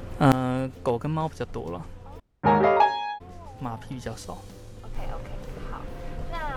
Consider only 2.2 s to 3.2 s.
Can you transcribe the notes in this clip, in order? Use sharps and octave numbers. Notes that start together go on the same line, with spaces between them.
D#2 G#2 A#4 C#5 G#5 A#5
G4 A4 C#5 D#5 F5 B5
G#5 A#5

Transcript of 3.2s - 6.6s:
马匹比较少。OK OK，好。那